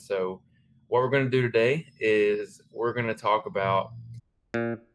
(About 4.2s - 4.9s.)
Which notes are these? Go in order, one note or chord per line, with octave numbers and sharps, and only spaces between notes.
A#2